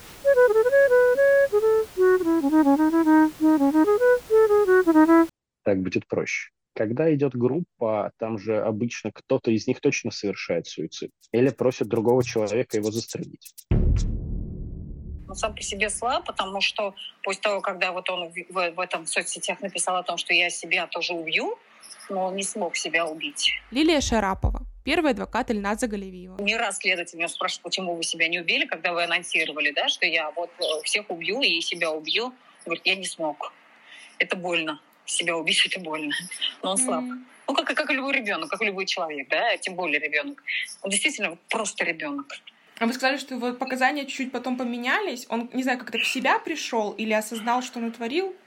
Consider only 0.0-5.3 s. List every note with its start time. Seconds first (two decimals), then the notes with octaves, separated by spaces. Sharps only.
0.25 C#5
0.35 B4
0.49 G#4
0.54 A4
0.64 B4
0.71 C#5
0.89 B4
1.16 C#5
1.52 G#4
1.61 A4
1.97 F#4
2.19 F#4
2.24 E4
2.42 C#4
2.51 D#4
2.64 C#4
2.77 D#4
2.91 E4
3.05 D#4
3.41 D#4
3.59 C#4
3.73 D#4
3.86 G#4
3.99 B4
4.30 A4
4.48 G#4
4.66 F#4
4.86 E4
4.94 D#4
5.07 E4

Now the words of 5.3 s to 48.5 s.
Так будет проще. Когда идет группа, там же обычно кто-то из них точно совершает суицид. Или просит другого человека его застрелить он сам по себе слаб, потому что после того, когда вот он в, в этом в соцсетях написал о том, что я себя тоже убью, но он не смог себя убить. Лилия Шарапова, первый адвокат Ильназа Галевиева. Не раз следователь меня спрашивал, почему вы себя не убили, когда вы анонсировали, да, что я вот э, всех убью и себя убью. Говорит, я не смог. Это больно. Себя убить это больно. Но он слаб. Mm. Ну, как, как и любой ребенок, как и любой человек, да, тем более ребенок. Он действительно просто ребенок. А вы сказали, что его показания чуть-чуть потом поменялись. Он, не знаю, как-то в себя пришел или осознал, что натворил?